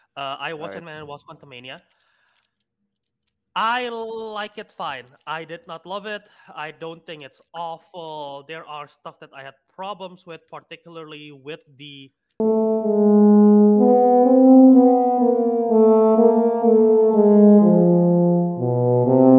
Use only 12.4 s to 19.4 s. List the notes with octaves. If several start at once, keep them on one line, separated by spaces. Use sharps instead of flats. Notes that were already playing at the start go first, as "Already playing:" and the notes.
Already playing: A3
G#3
B3
C4
B3
A#3
A3
A#3
A3
G#3
F3
B2
C3